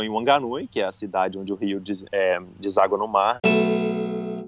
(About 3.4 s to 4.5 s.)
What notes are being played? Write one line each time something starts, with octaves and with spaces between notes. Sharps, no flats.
B1 A3 A5